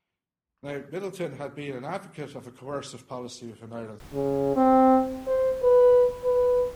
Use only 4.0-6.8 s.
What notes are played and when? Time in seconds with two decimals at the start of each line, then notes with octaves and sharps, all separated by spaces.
4.13 C#3
4.56 C4
5.27 C5
5.63 B4
6.24 B4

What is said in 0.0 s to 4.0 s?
Now, Midleton had been an advocate of a coercive policy within Ireland